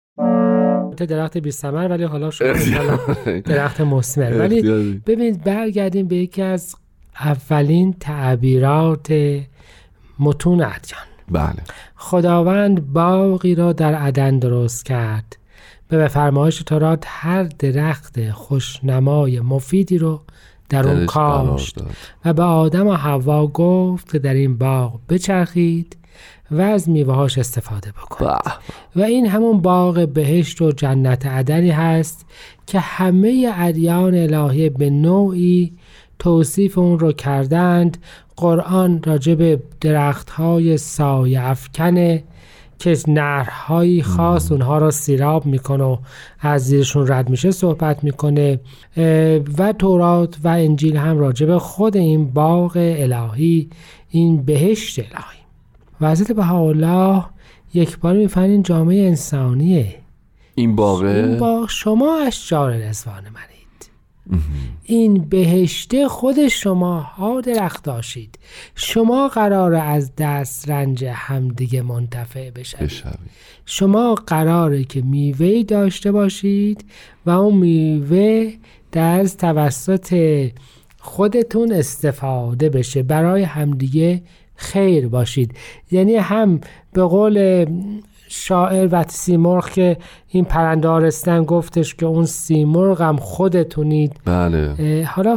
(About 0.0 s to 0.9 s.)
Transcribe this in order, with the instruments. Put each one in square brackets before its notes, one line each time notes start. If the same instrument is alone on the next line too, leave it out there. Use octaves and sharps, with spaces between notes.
[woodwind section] D3 F#3 A#3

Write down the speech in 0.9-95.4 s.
درخت بی ثمر ولی حالا شما درخت مثمر ولی. ببینید برگردیم به یکی از اولین تعبیرات متون ادیان بله. خداوند باقی را در عدن درست کرد. به فرمایش تورات هر درخت خوشنمای مفیدی رو در اون کاشت. و به آدم و حوا گفت که در این باغ بچرخید و از میوهاش استفاده بکنید. و این همون باغ بهشت و جنت عدنی هست که همه ادیان الهی به نوعی توصیف اون رو کردند قرآن راجع به درخت های سایه افکنه که نرهایی خاص اونها را سیراب می‌کنه و از زیرشون رد میشه صحبت می‌کنه. و تورات و انجیل هم راجع به خود این باغ الهی این بهشت الهی. و حضرت بهاءالله یک بار می‌فهمین جامعه انسانیه. این این باغه باغ شما اشجار رزوان منید این بهشته خود شما ها درخت داشتید شما قرار از دست رنج همدیگه منتفع بشوید. بشوید. شما قراره که میوه داشته باشید و اون میوه در توسط خودتون استفاده بشه. برای همدیگه خیر باشید. یعنی هم به قول شاعر و سیمرغ که این پرندارستن گفتش که اون سیمرغ هم خودتونید. بله. حالا